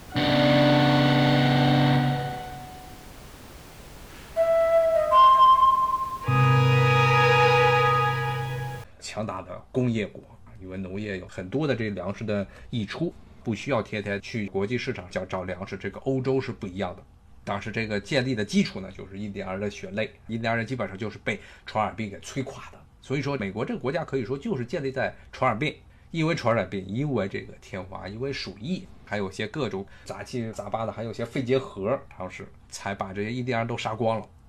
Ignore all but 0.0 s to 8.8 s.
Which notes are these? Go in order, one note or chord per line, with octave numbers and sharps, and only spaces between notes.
C#3 B3 D4 F#5
E5
D#5
C6
G#2 C3 A#4 B4 G#5 D#6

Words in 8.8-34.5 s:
强大的工业国。因为农业有很多的这粮食的溢出，不需要天天去国际市场找找粮食。这个欧洲是不一样的。当时这个建立的基础呢，就是印第安人的血泪。印第安人基本上就是被传染病给摧垮的。所以说，美国这个国家可以说就是建立在传染病，因为传染病，因为这个天花，因为鼠疫，还有些各种杂七杂八的，还有些肺结核，当时才把这些印第安人都杀光了，